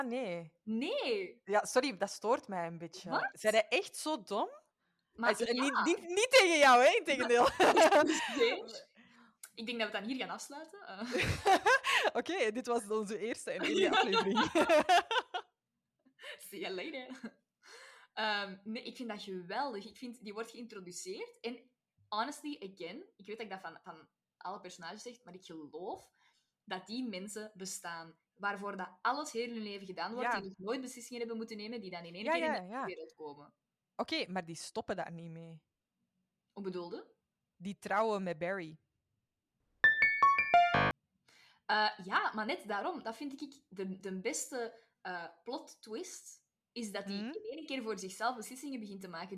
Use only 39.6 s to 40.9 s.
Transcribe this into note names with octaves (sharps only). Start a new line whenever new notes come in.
A6
C#7
C#6
D7
F5
G1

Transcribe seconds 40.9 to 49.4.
Eh, ja, maar net daarom, dat vind ik de, de beste eh, plot twist, is dat hij Mhm. in één keer voor zichzelf beslissingen begint te maken.